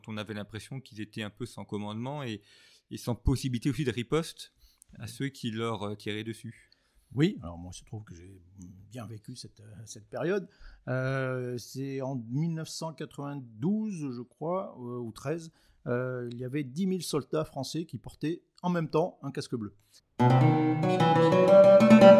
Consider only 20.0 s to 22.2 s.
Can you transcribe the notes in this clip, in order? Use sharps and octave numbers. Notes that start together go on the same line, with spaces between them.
B2
C3
D#3
F#3
E3
E3
F#3
G3
G3
A3
A3
G3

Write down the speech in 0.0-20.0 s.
on avait l'impression qu'ils étaient un peu sans commandement et, et, sans possibilité aussi de riposte à ceux qui leur euh, tiraient dessus. Oui, alors moi, il se trouve que j'ai bien vécu cette, cette période. c'est en 1992, je crois, ou 13, il y avait 10 000 soldats français qui portaient en même temps un casque bleu.